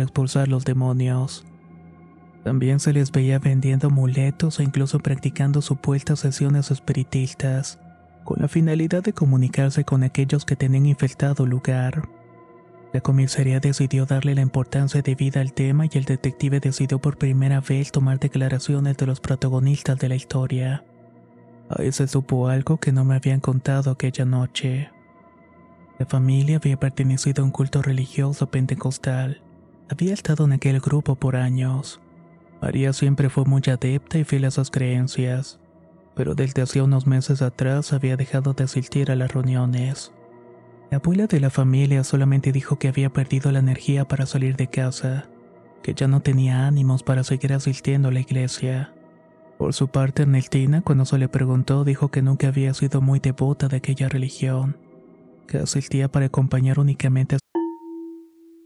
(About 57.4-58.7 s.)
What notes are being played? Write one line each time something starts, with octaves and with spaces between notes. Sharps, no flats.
E4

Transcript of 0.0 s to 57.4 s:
expulsar los demonios. También se les veía vendiendo amuletos e incluso practicando supuestas sesiones espiritistas, con la finalidad de comunicarse con aquellos que tenían infectado lugar. La comisaría decidió darle la importancia debida al tema y el detective decidió por primera vez tomar declaraciones de los protagonistas de la historia. Ahí se supo algo que no me habían contado aquella noche. La familia había pertenecido a un culto religioso pentecostal. Había estado en aquel grupo por años. María siempre fue muy adepta y fiel a sus creencias, pero desde hacía unos meses atrás había dejado de asistir a las reuniones. La abuela de la familia solamente dijo que había perdido la energía para salir de casa, que ya no tenía ánimos para seguir asistiendo a la iglesia. Por su parte, Ernestina, cuando se le preguntó, dijo que nunca había sido muy devota de aquella religión, que asistía para acompañar únicamente a